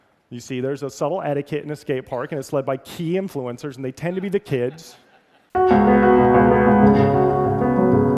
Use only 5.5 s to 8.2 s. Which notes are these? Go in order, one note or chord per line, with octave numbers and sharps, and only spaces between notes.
F#4
C#2
B3
F#4
B2
C#2
B3
C#2
C#3
C#3
F#4
F#4
C#3
B3
F#3
C#3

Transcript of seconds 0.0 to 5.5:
You see, there's a subtle etiquette in a skate park, and it's led by key influencers, and they tend to be the kids